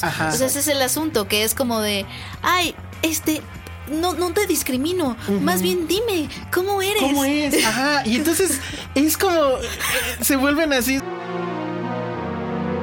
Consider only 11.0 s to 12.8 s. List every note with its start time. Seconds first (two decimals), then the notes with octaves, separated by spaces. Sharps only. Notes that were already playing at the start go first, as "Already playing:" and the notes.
Already playing: A#2 F3 F#4
11.17 F4
11.48 A#2 F3 D#4
11.80 B3
12.11 F2 D#3 F#3 A#3
12.43 B3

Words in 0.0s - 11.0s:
Ajá. O sea, ese es el asunto, que es como de, ay, este, no, no te discrimino, más bien dime, ¿cómo eres? ¿Cómo es? Ajá. Y entonces es como. eh, Se vuelven así.